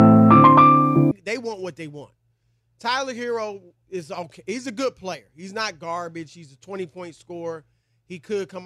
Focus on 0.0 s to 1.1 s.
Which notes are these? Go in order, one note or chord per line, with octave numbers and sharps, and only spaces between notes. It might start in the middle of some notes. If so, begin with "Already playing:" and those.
Already playing: A2 E3 A3 C4 E4 E6
D3 C4 E4 D6
C6
D6
D3 C4 E4